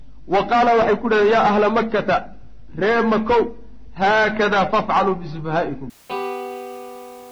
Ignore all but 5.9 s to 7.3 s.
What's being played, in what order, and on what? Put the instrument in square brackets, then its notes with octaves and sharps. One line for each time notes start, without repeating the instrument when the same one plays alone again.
[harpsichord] B3 G4 B4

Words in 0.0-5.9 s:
wa qaala waxay ku dhaheen yaa ahla makkata ree makow haakadaa fafcaluu bisufahaa'ikum.